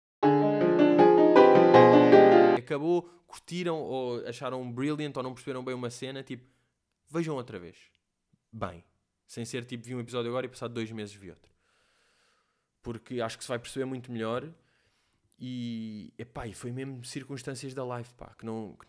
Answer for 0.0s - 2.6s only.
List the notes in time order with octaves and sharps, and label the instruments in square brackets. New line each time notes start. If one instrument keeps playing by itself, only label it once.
[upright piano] D3 G#4
G#3
F3
D4
F3 G#4
D#4
C4 G4 B4
F3
B2 G#4 C5
D4
G#3 G4
F4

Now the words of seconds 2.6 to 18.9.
acabou, curtiram ou acharam brilliant ou não perceberam bem uma cena, tipo, vejam outra vez. Bem. Sem ser tipo, vi um episódio agora e passado dois meses vi outro. Porque acho que se vai perceber muito melhor e, epá, e foi mesmo circunstâncias da live, pá, que não, que